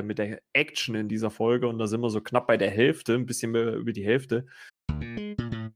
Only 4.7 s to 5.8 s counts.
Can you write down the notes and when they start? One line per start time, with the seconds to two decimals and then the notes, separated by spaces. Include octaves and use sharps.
4.89 D2
5.01 A#2
5.17 G#3
5.38 A#2
5.52 A2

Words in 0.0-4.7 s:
mit der Action in dieser Folge. Und da sind wir so knapp bei der Hälfte, ein bisschen mehr über die Hälfte.